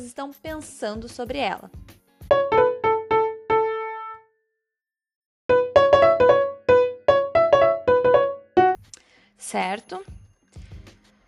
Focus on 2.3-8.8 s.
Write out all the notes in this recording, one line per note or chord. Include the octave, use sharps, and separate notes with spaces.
C#5
A4
B4
A4
A4
A4
B4
C#5
C#5
E5
B4
C#5
B4
C#5
E5
C#5
E5
B4
B4
C#5
F#4